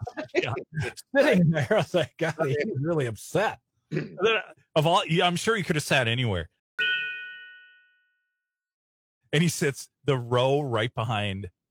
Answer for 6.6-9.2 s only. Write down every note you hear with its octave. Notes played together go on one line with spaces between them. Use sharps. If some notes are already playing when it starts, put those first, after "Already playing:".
F#6 A#6 D#7 E7 F#7 G7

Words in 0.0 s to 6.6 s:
yeah. Sitting there, I was like, God, he was really upset. of all, I'm sure he could have sat anywhere,